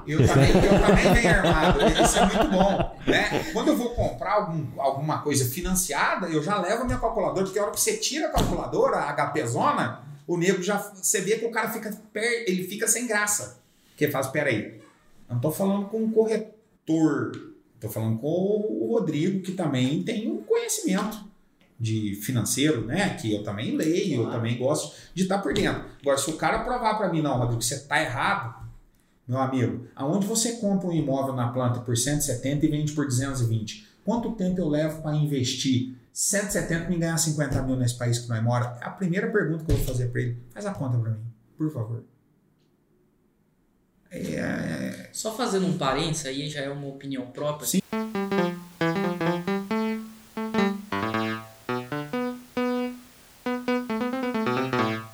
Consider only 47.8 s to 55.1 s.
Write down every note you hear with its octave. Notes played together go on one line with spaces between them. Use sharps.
A3
G3
G3
F3
E3
G3
F3
E3
F3
G3
A3
A3
A3
G3
G2
A2
A2
B2
D3
B3
B3
B3
B3
A3
B3
C4
B3
A3
B2
C3
B2
A2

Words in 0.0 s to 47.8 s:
Eu também, eu também venho armado, isso é muito bom. Né? Quando eu vou comprar algum- alguma coisa financiada, eu já levo a minha calculadora, porque a hora que você tira a calculadora, a HP Zona, o nego já. Você vê que o cara fica ele fica sem graça. Porque faz, peraí, eu não tô falando com um corretor, tô falando com o Rodrigo, que também tem um conhecimento de financeiro, né? Que eu também leio, eu Claro. também gosto de estar por dentro. Agora, se o cara provar para mim, não, Rodrigo, você tá errado, meu amigo, aonde você compra um imóvel na planta por 170 e vende por 220? Quanto tempo eu levo para investir 170 e ganhar 50 mil nesse país que nós mora? É a primeira pergunta que eu vou fazer para ele. Faz a conta para mim, por favor. É, Só fazendo um parênteses, aí já é uma opinião própria, Sim.